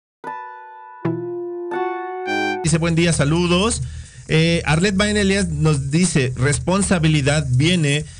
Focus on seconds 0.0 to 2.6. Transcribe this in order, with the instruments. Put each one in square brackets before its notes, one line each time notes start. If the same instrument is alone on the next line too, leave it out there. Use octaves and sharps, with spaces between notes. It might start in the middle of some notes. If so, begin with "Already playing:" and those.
[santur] B4 A5
[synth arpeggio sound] B2 E3 E4 [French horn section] F4
[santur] F#4 F#5 A5
[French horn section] G#2 [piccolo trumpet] G5